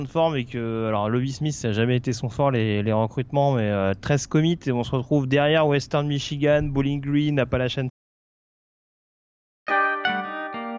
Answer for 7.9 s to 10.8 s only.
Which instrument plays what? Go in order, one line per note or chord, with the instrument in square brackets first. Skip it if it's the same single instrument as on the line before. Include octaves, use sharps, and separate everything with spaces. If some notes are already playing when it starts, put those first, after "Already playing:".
[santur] D4 G4 D5 [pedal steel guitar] D#5 G5
[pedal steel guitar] G3 A3 F#5
D#4
A#3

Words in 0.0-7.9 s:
de forme et que alors Lobby Smith ça n'a jamais été son fort les, les recrutements mais 13 euh, commits et on se retrouve derrière Western Michigan, Bowling Green, Appalachian